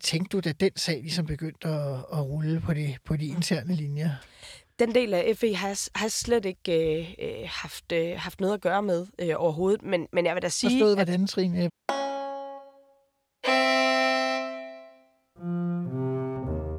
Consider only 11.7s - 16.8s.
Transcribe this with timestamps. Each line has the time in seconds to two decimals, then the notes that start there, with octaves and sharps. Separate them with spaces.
11.89 C#4
13.44 C4 E5
15.38 F3
15.89 C3
16.47 D#2